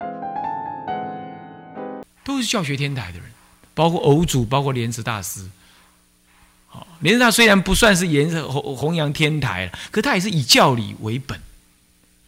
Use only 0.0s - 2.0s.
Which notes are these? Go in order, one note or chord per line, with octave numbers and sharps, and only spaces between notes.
E3 G#3 C4 F5
G5
G#5
A5
G#5
E3 G#3 C4 F#5
G#3 C4 D#4 G4 B4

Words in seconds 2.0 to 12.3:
都是教学天台的人，包括偶主，包括莲池大师。好，莲池大虽然不算是颜弘弘扬天台可他也是以教理为本